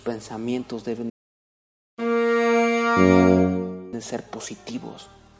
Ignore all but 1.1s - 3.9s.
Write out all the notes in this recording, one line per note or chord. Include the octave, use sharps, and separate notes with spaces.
A#3
F#2